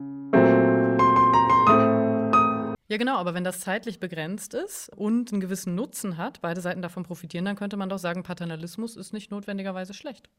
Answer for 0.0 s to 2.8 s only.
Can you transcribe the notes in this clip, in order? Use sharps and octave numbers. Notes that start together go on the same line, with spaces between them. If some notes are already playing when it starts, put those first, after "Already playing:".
Already playing: C#3
A#2 F#3 A3 C4
C6
C6
A#5
C6
A2 A3 C4 D#6
D#6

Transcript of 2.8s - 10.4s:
Ja, genau, aber wenn das zeitlich begrenzt ist und einen gewissen Nutzen hat, beide Seiten davon profitieren, dann könnte man doch sagen, Paternalismus ist nicht notwendigerweise schlecht.